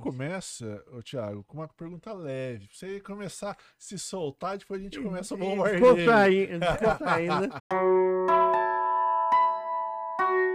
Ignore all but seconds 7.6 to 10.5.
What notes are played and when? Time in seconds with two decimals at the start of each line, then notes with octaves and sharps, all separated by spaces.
7.71 F#3
8.28 E4
8.53 A5
9.32 B5
10.19 F#4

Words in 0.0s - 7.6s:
começa, ô, Thiago, com uma pergunta leve. Pra você começar a se soltar, depois a gente começa a bombardeio. Descontraindo.